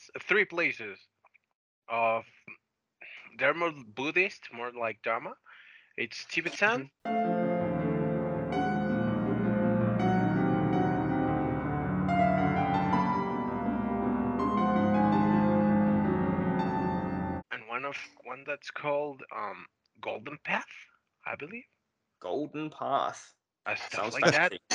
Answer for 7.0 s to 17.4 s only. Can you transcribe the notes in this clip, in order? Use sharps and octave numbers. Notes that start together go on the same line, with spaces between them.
A3 F5
F3
C#3
D#2
A3
F3
C#3
D#2
G#3 F#5
F3
A#2
B1
G#3
F3
A#2
B1
F#3 F#5
D#3
C3
D2
F#3 F#5
D#3
C3
D2
F#1
D3
F#2
F#1
F5
F#1 E5
D3 F#5
F#2 G5
F#1 A5
A#3 B5
G3
B2
C#2
A#3
G3
B2
C#2
G#3 C6
F3 F#5
G#2 F#5
G#1 G#5
G#3 A5
F3
G#2
G#1
F2
F#3
C#3
F2
F2 A5
F#3
C#3
F2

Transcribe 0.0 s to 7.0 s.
uh, three places of they're more Buddhist, more like Dharma. It's Tibetan